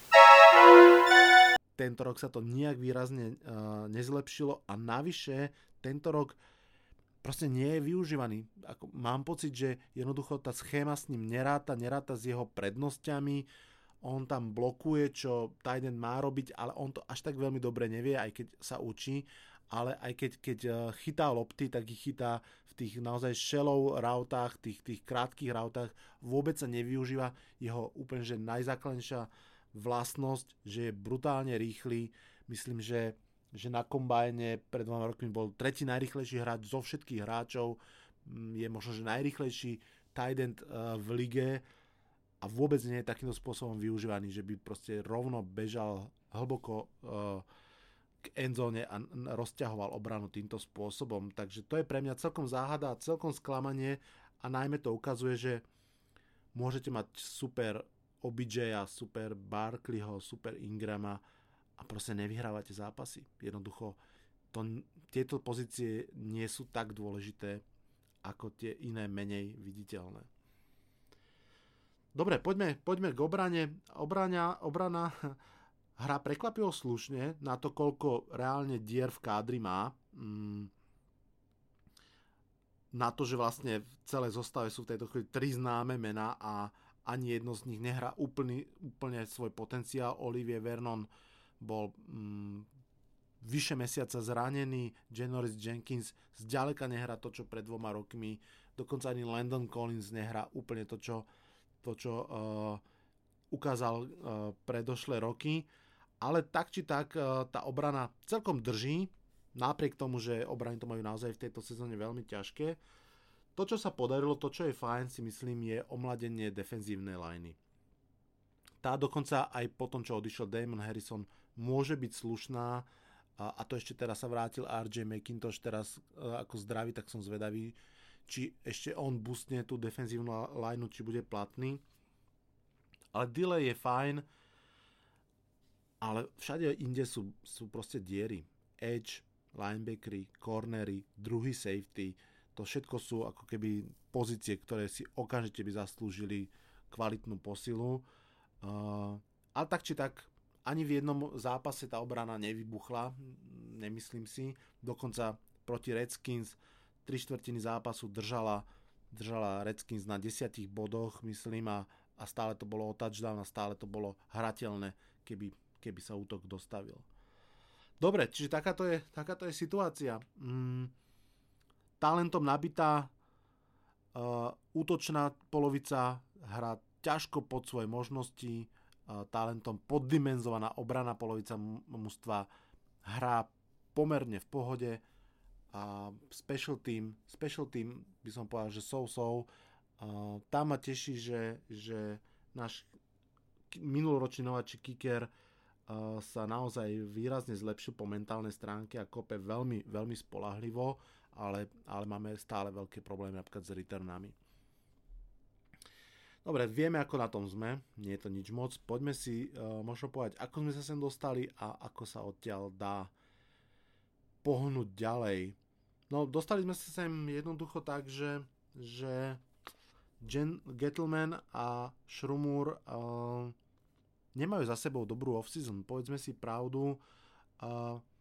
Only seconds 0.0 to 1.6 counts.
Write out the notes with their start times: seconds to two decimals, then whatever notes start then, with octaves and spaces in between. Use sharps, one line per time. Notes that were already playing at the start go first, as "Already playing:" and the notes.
0.11 C#5 E5 G#5 A#5 E6
0.52 F4 B4
1.06 F#5 A6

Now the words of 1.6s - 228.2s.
tento rok sa to nejak výrazne uh, nezlepšilo a navyše tento rok proste nie je využívaný. Ako, mám pocit, že jednoducho tá schéma s ním neráta, neráta s jeho prednosťami, on tam blokuje, čo Tiden má robiť, ale on to až tak veľmi dobre nevie, aj keď sa učí, ale aj keď, keď eh, chytá lopty, tak ich chytá v tých naozaj shallow rautách, tých, tých krátkých rautách, vôbec sa nevyužíva. Jeho úplne že najzákladnejšia vlastnosť, že je brutálne rýchly. Myslím, že, že na kombajne pred dvoma rokmi bol tretí najrýchlejší hráč zo všetkých hráčov, mm, je možno, že najrýchlejší tight end eh, v lige a vôbec nie je takýmto spôsobom využívaný, že by proste rovno bežal hlboko uh, k endzóne a rozťahoval obranu týmto spôsobom. Takže to je pre mňa celkom záhada a celkom sklamanie a najmä to ukazuje, že môžete mať super OBJ-a, super Barkleyho, super Ingrama a proste nevyhrávate zápasy. Jednoducho to, tieto pozície nie sú tak dôležité ako tie iné menej viditeľné. Dobre, poďme, poďme k obrane. Obrania, obrana hra prekvapivo slušne na to, koľko reálne dier v kádri má. Mm, na to, že vlastne v celej zostave sú v tejto chvíli tri známe mená a ani jedno z nich nehrá úplný, úplne svoj potenciál. Olivier Vernon bol mm, vyše mesiaca zranený, Janoris Jenkins zďaleka nehrá to, čo pred dvoma rokmi, dokonca ani Landon Collins nehrá úplne to, čo to, čo uh, ukázal uh, predošlé roky. Ale tak či tak uh, tá obrana celkom drží, napriek tomu, že obrany to majú naozaj v tejto sezóne veľmi ťažké. To, čo sa podarilo, to, čo je fajn, si myslím, je omladenie defenzívnej liney. Tá dokonca aj po tom, čo odišiel Damon Harrison, môže byť slušná a to ešte teraz sa vrátil RJ McIntosh teraz ako zdravý, tak som zvedavý, či ešte on boostne tú defenzívnu lineu, či bude platný. Ale delay je fajn, ale všade inde sú, sú proste diery. Edge, linebackery, cornery, druhý safety, to všetko sú ako keby pozície, ktoré si okamžite by zaslúžili kvalitnú posilu. Uh, ale tak či tak, ani v jednom zápase tá obrana nevybuchla, nemyslím si. Dokonca proti Redskins tri štvrtiny zápasu držala, držala Redskins na desiatich bodoch, myslím, a, a stále to bolo o touchdown a stále to bolo hrateľné, keby, keby sa útok dostavil. Dobre, čiže takáto je, takáto je situácia. Mm, talentom nabitá uh, útočná polovica hrá ťažko pod svoje možnosti, uh, talentom poddimenzovaná obrana polovica mužstva hrá pomerne v pohode, a special team, special team by som povedal, že so-so. Uh, tam ma teší, že, že náš minuloročný nováčik kicker uh, sa naozaj výrazne zlepšil po mentálnej stránke a kope veľmi, veľmi spolahlivo, ale, ale máme stále veľké problémy napríklad s returnami. Dobre, vieme, ako na tom sme, nie je to nič moc. Poďme si uh, možno povedať, ako sme sa sem dostali a ako sa odtiaľ dá pohnúť ďalej. No, dostali sme sa sem jednoducho tak, že, že Jen, Gettleman a Šrumur uh, nemajú za sebou dobrú off-season. Povedzme si pravdu, uh,